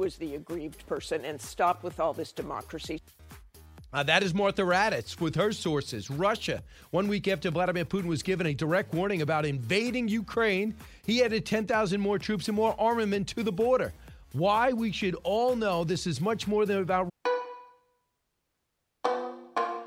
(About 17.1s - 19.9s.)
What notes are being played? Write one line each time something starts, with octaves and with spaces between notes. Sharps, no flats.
B4
F3 B3
A#3 F4